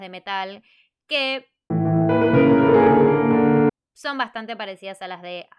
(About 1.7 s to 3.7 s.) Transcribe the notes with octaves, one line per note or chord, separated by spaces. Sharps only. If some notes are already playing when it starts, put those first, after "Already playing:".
Already playing: A2 E3
E3
A#3 B4
B4
C#3 A#4
A#3 A#4
A4
G#4
D3 A4
A#3
D3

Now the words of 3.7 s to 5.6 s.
son bastante parecidas a las de